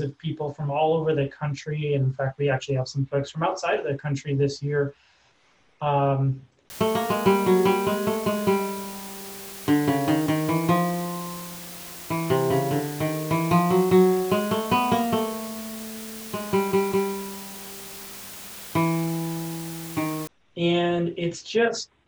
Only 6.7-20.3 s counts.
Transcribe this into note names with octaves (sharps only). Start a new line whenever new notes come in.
A3
A#3
G#3
G3
F#3
G3
G#3
A3
G#3
G3
D3
C#3
D#3
D#3
E3
F3
E3
C3
C#3
D3
D#3
E3
F3
F#3
F#3
G#3
A3
B3
A#3
A3
G#3
G3
G3
G3
E3
D#3